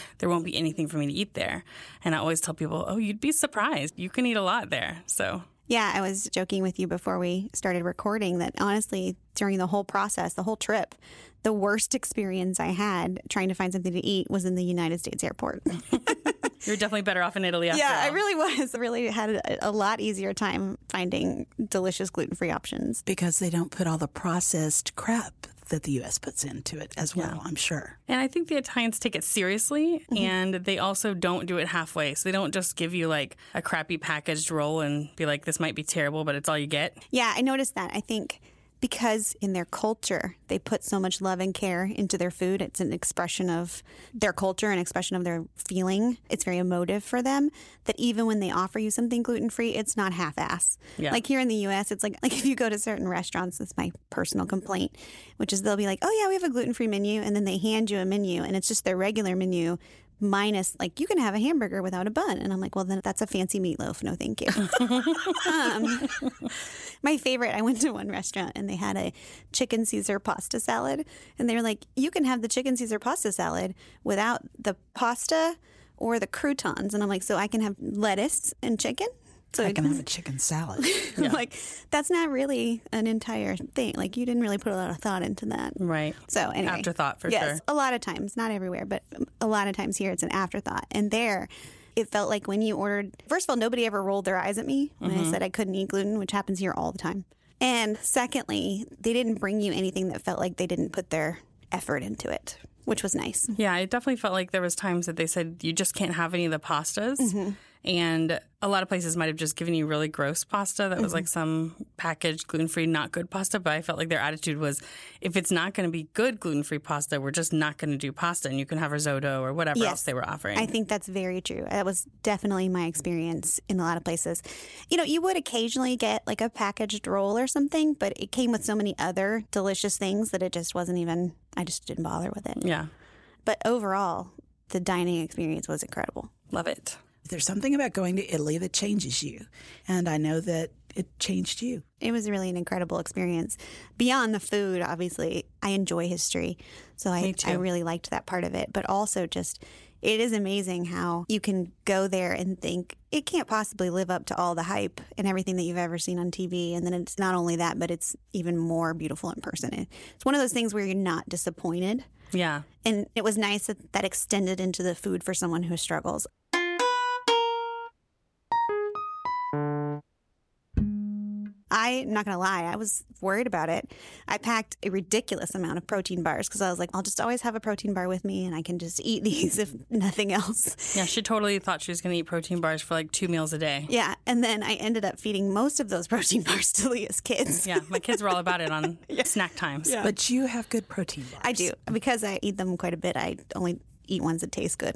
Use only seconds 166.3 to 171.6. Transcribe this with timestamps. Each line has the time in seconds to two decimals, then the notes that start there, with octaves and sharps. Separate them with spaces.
166.53 F4
166.79 B4
167.28 A#4
168.52 A#5
168.69 G#4
168.95 D#6
169.25 B5
169.53 D3
170.77 G#3